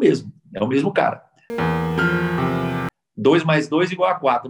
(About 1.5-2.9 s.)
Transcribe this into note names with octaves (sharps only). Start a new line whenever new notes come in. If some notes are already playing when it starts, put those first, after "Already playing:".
Already playing: A#3
E2
F3 F6
C3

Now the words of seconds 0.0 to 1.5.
mesmo, é o mesmo cara.